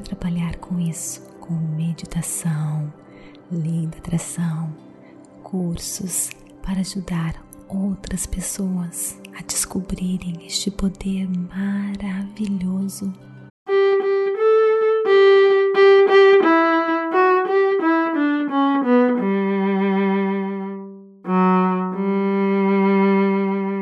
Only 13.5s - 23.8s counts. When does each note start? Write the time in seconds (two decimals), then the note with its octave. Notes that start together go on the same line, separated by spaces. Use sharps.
13.68 G4
14.02 G4
14.37 A4
15.06 G4
15.75 G4
16.09 G4
16.43 E4
17.13 F#4
17.47 G4
17.82 E4
18.16 D4
18.51 C#4
18.85 B3
19.19 G3
21.26 F#3
21.95 G3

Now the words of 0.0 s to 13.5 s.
trabalhar com isso, com meditação, lei da atração, cursos para ajudar outras pessoas a descobrirem este poder maravilhoso,